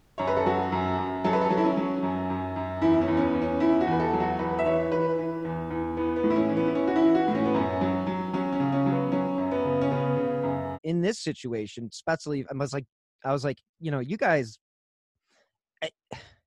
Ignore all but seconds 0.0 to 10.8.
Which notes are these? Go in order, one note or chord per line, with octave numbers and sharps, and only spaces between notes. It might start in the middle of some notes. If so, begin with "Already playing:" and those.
F#2 C#5
B4
A4
F#3 F#4
F#2
F#2
F#3 A4
B4
A4
F#3
E4
C#4
F#3
F#2
F#2
F#2
E2 E4
C#4
E2
C#4
B3
E2
C#4
E2 E4
F#4
E2 B4
A4
F#3
F#4
E2 B4
E5
E3 C#5
E3 B4
E3
E2
E2
E3 B3
B3
A2
E4
C#4
E3
B3
E4
E3 C#4
F#4
E4
E3
F#4
A2
C#4
B3
F#2 C#4
F#3
F#3
F#3 C#4
C#4
C#3
C#4
F#3
B3
F#3 C#4
F#2
B3
C#3
C#4
C#3 B3
C#3
F#2